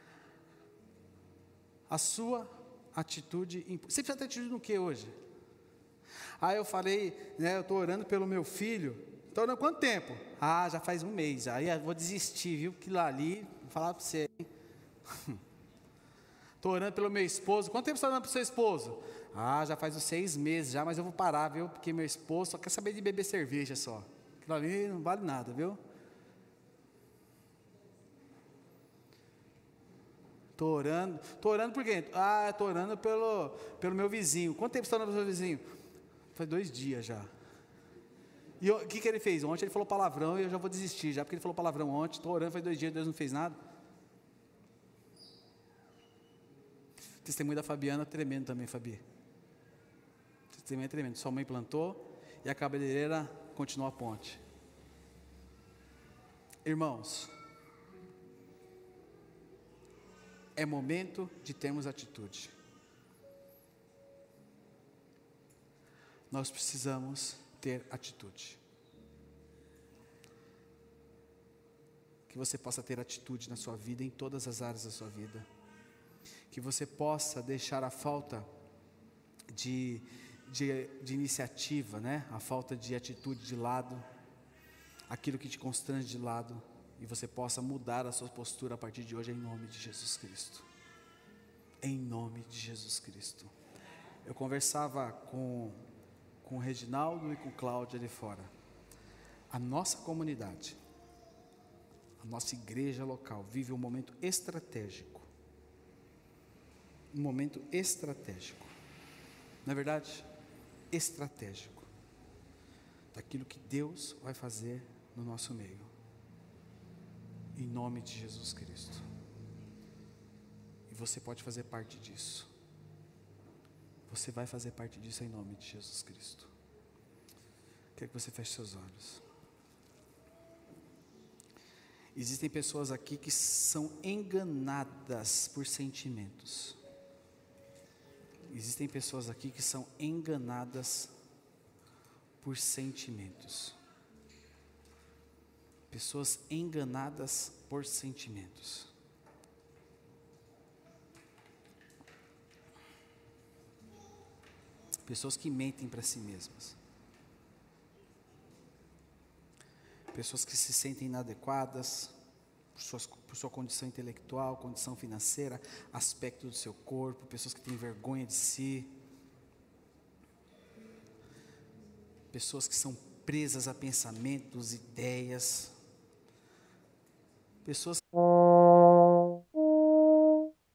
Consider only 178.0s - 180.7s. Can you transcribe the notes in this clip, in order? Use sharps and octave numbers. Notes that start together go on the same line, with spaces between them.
F3
D#4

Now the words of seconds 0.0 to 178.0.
A sua atitude. Você precisa ter atitude no que hoje? Ah, eu falei, né, eu estou orando pelo meu filho. Estou orando quanto tempo? Ah, já faz um mês. Aí eu vou desistir, viu? Que lá ali, vou falar para você. Estou orando pelo meu esposo. Quanto tempo você está orando para o seu esposo? Ah, já faz uns seis meses já, mas eu vou parar, viu? Porque meu esposo só quer saber de beber cerveja só. Aquilo ali não vale nada, viu? Estou orando. Estou orando por quê? Ah, estou orando pelo, pelo meu vizinho. Quanto tempo você está orando pelo seu vizinho? Faz dois dias já. E o que, que ele fez? Ontem ele falou palavrão e eu já vou desistir, já porque ele falou palavrão ontem. Estou orando faz dois dias, Deus não fez nada. Testemunho da Fabiana tremendo também, Fabi. Testemunho é tremendo. Sua mãe plantou e a cabeleireira continuou a ponte. Irmãos, é momento de termos atitude. Nós precisamos ter atitude. Que você possa ter atitude na sua vida, em todas as áreas da sua vida que você possa deixar a falta de, de, de, iniciativa, né? a falta de atitude de lado, aquilo que te constrange de lado, e você possa mudar a sua postura a partir de hoje, em nome de Jesus Cristo. Em nome de Jesus Cristo. Eu conversava com, com o Reginaldo e com o Cláudio ali fora. A nossa comunidade, a nossa igreja local, vive um momento estratégico um momento estratégico. Não é verdade? Estratégico. Daquilo que Deus vai fazer no nosso meio. Em nome de Jesus Cristo. E você pode fazer parte disso. Você vai fazer parte disso em nome de Jesus Cristo. Quero que você feche seus olhos. Existem pessoas aqui que são enganadas por sentimentos. Existem pessoas aqui que são enganadas por sentimentos. Pessoas enganadas por sentimentos. Pessoas que mentem para si mesmas. Pessoas que se sentem inadequadas por, suas, por sua condição intelectual, condição financeira, aspecto do seu corpo, pessoas que têm vergonha de si, pessoas que são presas a pensamentos, ideias, pessoas